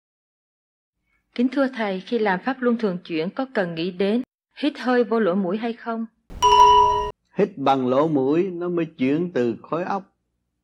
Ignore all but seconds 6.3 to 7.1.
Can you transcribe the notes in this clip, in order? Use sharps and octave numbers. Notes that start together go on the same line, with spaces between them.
G#4 B5
A#5
D#5 B5
G#4
D#5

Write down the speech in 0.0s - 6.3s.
Kính thưa thầy khi làm pháp luân thường chuyển có cần nghĩ đến hít hơi vô lỗ mũi hay không?